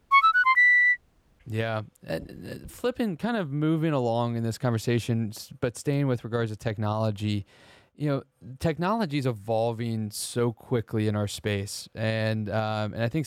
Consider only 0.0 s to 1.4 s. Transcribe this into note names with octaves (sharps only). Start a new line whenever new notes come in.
C#6
E6
F#6
C6
B6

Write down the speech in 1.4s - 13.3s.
Yeah, uh, flipping, kind of moving along in this conversation, but staying with regards to technology. You know, technology is evolving so quickly in our space, and um, and I think